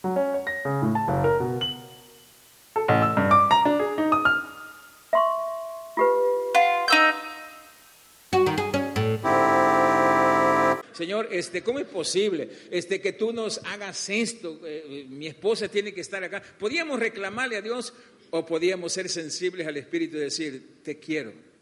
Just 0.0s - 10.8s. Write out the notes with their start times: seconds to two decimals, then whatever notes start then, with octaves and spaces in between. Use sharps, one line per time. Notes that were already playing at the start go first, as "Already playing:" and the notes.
0.04 F#3
0.16 C#4
0.34 C#5
0.47 A#6
0.65 C#3
0.82 A2
0.95 A5
1.08 F#1
1.24 A#4
1.40 B2
1.61 F#7
2.76 A4
2.88 A1
3.02 E6
3.17 G2
3.31 D6
3.51 A#5
3.65 D4
3.80 G#4
3.98 D#4
4.12 D#6
4.25 F6
5.13 E5 C6 C#6
5.97 F4 G4 B4
6.55 F4 F#5
6.88 D#4 E6 G6
8.33 F#4
8.46 D#3
8.58 G#4
8.74 C#4
8.96 A2
9.24 G#2 D3 C4 E4 G4